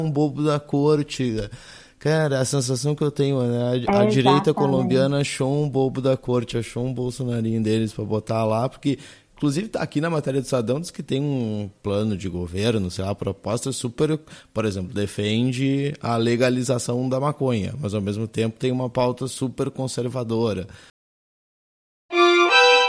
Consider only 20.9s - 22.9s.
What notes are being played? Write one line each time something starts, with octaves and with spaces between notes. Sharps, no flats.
F4 D6
B4 G5 E6 G6